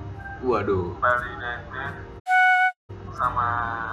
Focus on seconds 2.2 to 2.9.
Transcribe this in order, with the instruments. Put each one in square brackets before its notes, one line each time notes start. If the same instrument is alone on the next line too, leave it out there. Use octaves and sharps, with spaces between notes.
[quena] F#5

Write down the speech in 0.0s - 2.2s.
Waduh. Bali United,